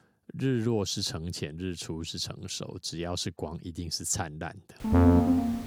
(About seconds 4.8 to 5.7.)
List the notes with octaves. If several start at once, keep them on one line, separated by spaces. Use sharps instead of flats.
A3
F2 A#3
B3
A#3
C4
A#3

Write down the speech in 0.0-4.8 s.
日落是成浅，日出是成熟。只要是光，一定是灿烂的。